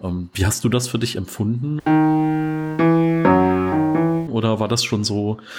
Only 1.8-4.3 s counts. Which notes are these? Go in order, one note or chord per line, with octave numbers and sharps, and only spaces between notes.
D#3
E3
F#2 F#3
D#3
E3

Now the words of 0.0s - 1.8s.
Ähm, wie hast du das für dich empfunden?